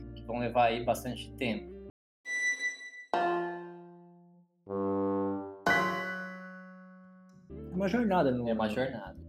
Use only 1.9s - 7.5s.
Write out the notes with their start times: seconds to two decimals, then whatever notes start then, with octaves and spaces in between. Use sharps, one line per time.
2.27 B6
3.14 F3
4.69 G2
5.67 F#3 F4 F#6 B6